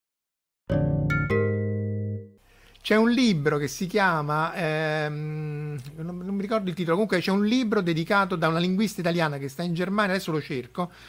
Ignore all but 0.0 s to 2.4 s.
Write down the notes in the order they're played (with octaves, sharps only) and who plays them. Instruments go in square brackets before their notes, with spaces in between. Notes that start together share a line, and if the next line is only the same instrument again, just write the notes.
[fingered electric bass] A1 F2 D3 [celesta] C#5 D5
[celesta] F6 A6 C#7
[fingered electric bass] G#2 [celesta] G4 A#4 B6